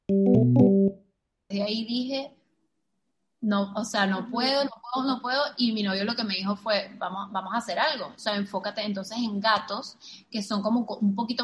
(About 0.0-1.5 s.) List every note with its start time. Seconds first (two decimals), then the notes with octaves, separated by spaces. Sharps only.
0.09 G3
0.26 B3
0.34 B2 A3
0.56 C#4
0.59 G3 B3